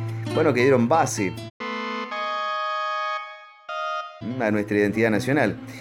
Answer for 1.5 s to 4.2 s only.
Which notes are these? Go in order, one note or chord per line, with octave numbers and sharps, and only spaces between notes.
A3 B3 C6
D#5 G#5 C#6
D#5 F5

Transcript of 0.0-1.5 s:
bueno, que dieron base